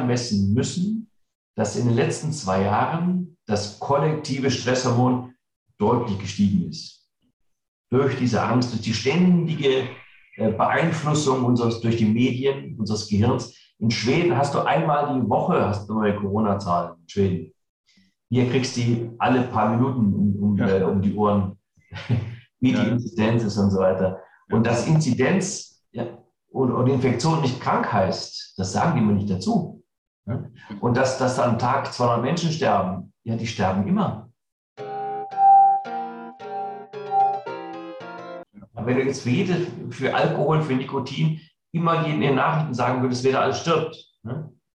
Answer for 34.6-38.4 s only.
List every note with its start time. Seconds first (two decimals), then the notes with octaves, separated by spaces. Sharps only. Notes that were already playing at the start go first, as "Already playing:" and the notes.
34.78 C#3 E3 G#3 C4
35.31 E3 G3 G5
35.85 F3 A#3 E4 G5
36.40 C#3 G3 A#3
36.93 C#3 G3 G#5
37.06 G5 A#5
37.20 F5 G#5
37.33 E5 G5
37.46 F3 C4 E4 G4 A#4
37.73 G#4 C5
38.00 F3 A#3 C#4 E4 A#4 C#5
38.18 C5 E5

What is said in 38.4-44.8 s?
Aber wenn du jetzt für jede, für Alkohol, für Nikotin immer jeden in den Nachrichten sagen würdest, wer da alles stirbt, ne?